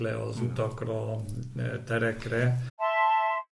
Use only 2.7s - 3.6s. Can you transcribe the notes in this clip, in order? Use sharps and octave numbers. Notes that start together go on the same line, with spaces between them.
E5 A5 C6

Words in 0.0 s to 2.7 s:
le az utakra, terekre.